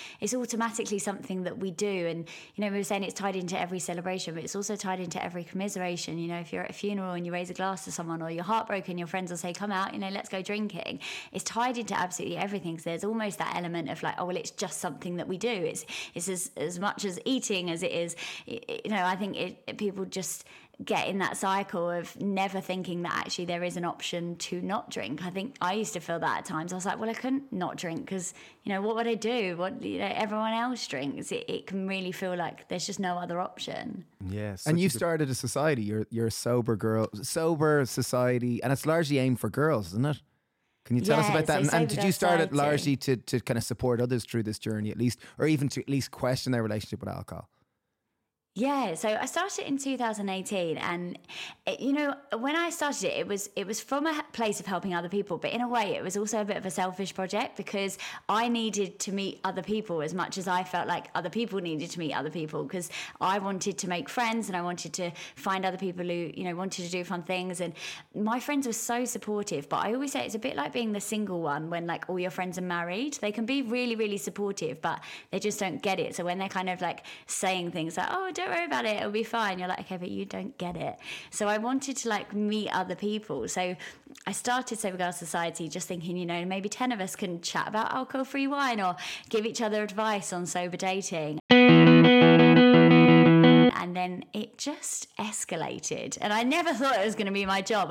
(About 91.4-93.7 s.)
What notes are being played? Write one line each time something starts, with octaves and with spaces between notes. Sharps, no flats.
B3
E3
B3
B3
E3
B3
B3
E3
B3
E3
E3
B3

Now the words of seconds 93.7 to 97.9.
And then it just escalated. And I never thought it was going to be my job.